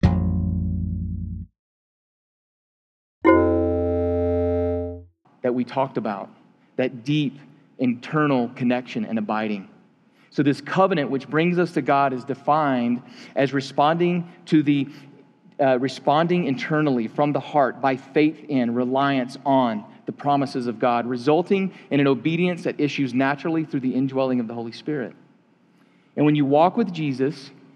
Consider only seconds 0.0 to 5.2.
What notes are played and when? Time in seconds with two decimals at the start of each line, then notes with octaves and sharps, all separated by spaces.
0.03 A1 F2 F#3
3.25 F2 E4 F#4 C5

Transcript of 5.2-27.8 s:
that we talked about, that deep internal connection and abiding. So, this covenant, which brings us to God, is defined as responding to the uh, responding internally from the heart by faith in, reliance on the promises of God, resulting in an obedience that issues naturally through the indwelling of the Holy Spirit. And when you walk with Jesus